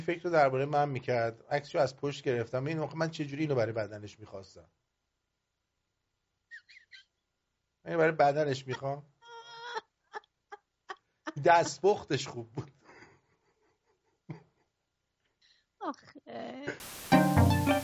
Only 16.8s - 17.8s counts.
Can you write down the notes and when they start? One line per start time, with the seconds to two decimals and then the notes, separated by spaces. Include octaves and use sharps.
17.12 D3 F#3 C4 D4 D#4 G5
17.37 F#2 B2 A#3
17.50 A5
17.67 C#4 D5 G5